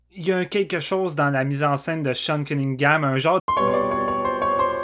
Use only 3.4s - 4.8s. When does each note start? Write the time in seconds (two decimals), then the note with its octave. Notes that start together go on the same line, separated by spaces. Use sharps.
3.48 C6
3.57 B2 G3 B3 C#5 C#6
3.68 C#6
3.73 D5 D6
3.91 C#5 C#6
4.08 C#5 C#6
4.25 C5 C6
4.42 C#5 C#6
4.59 C5 C6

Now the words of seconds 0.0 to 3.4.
il y a quelque chose dans la mise en scène de Sean Cunningham, un genre